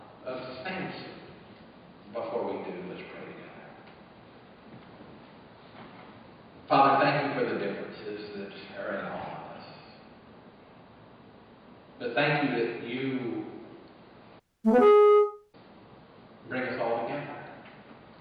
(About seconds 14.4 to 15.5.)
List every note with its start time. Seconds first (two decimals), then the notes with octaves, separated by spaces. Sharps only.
14.64 A3
14.72 B3
14.80 G#4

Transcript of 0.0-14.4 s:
of Samson. Before we do, let's pray together. Father, thank you for the differences that are in all of us. But thank you that you